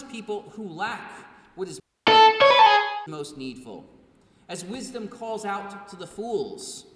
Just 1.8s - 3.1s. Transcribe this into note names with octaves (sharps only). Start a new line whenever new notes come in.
A4
C#5
B4
A4
G#4